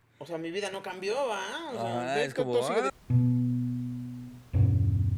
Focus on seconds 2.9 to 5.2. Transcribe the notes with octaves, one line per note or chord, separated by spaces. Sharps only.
B2
E2 G2 B2 C#4